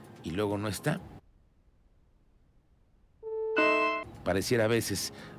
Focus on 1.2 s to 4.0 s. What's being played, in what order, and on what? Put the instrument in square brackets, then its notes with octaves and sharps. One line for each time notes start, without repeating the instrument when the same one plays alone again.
[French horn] A4
[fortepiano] D#4 F#6 [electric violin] E5 C6 [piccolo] E7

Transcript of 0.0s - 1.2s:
y luego no está.